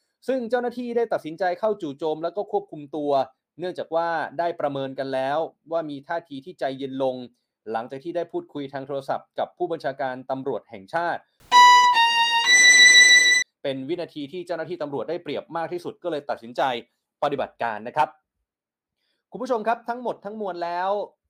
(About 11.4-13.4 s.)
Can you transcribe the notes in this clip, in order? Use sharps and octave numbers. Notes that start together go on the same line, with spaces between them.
B5
A#5
B6